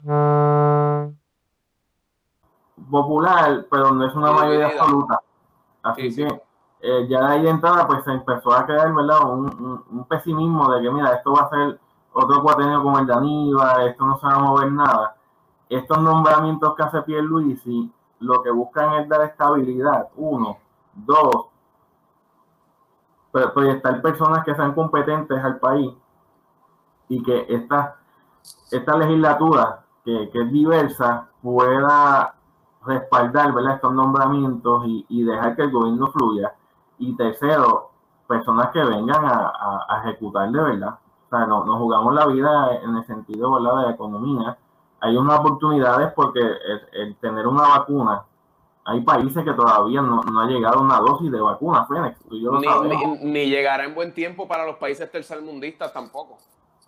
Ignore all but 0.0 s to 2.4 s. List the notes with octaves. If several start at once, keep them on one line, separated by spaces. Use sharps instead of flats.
D3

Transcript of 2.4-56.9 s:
Popular, pero no es una mayoría absoluta. Así que eh, ya de ahí entrada pues se empezó a crear ¿verdad? Un, un, pesimismo de que mira, esto va a ser otro cuatenio como el de Aníbal, esto no se va a mover nada estos nombramientos que hace Pierluisi lo que buscan es dar estabilidad, uno, dos, proyectar personas que sean competentes al país y que esta, esta legislatura, que, es diversa, pueda respaldar ¿verdad? estos nombramientos y, dejar que el gobierno fluya. Y tercero, personas que vengan a, ejecutar de verdad. O sea, no, nos jugamos la vida en el sentido ¿verdad? de la economía hay unas oportunidades porque el, tener una vacuna, hay países que todavía no, no ha llegado una dosis de vacuna, Fénix. ni, llegará en buen tiempo para los países tercermundistas tampoco.